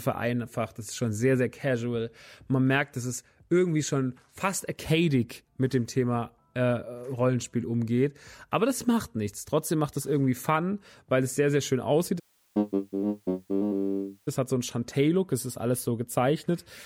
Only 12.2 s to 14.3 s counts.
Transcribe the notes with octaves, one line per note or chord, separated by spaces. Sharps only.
G#2
G2
G2
G#2
F#2
G2
G#2
G2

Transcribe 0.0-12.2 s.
vereinfacht, es ist schon sehr, sehr casual. Man merkt, dass es irgendwie schon fast arcadic mit dem Thema äh, Rollenspiel umgeht. Aber das macht nichts. Trotzdem macht es irgendwie Fun, weil es sehr, sehr schön aussieht.